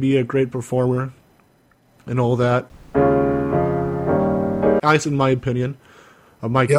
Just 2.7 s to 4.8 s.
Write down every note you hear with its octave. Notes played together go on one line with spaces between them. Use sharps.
D#2 C#3 G#3 C#4 F4
F2 C#3 F3
G2 D#3 G3 A#3 C#4
G3 A#3 D#4 G#4 C#5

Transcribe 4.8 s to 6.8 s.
At in my opinion, I might Yep.